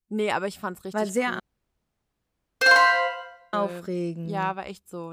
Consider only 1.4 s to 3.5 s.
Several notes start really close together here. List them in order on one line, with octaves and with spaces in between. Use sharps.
C5 F5 C6 B5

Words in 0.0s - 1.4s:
Nee, aber ich fand's richtig War sehr cool.